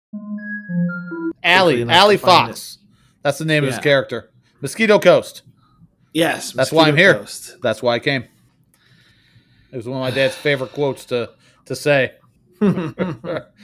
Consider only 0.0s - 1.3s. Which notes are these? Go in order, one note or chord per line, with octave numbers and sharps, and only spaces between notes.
G#3
G#6
F3
F6
E4